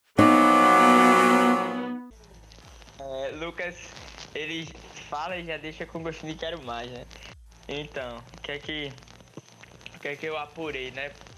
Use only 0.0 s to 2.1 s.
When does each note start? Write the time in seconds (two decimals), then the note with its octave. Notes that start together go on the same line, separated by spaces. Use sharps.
0.19 A#2 F3 F#3 B3 D#4 D6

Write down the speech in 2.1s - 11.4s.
É, Lucas, ele fala e já deixa com gostinho de quero mais, né? Então, o que é que, o que, é que eu apurei, né?